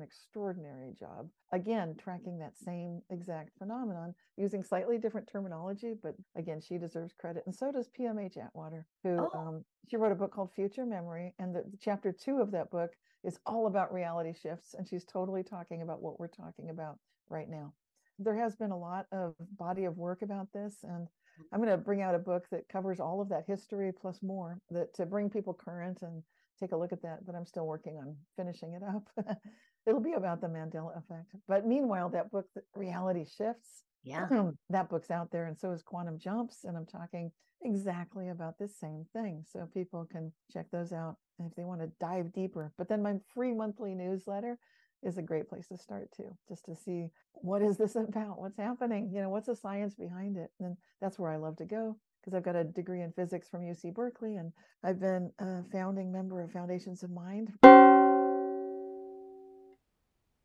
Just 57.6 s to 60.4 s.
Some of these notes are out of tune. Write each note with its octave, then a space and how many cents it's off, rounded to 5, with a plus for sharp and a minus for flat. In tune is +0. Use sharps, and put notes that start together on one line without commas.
C#4 +0 G4 -45 C5 +0